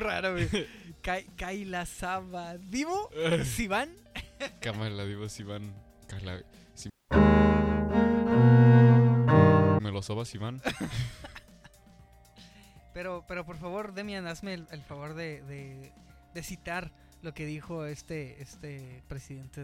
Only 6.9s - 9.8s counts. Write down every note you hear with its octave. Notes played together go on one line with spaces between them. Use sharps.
D#2 G#3
G#3 A#3
B2 A#3
G2 D#3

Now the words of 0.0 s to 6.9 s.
raro, güey. Kai- Kailasaba Divo Sivan. Cámara, digo, si van. Carla, Si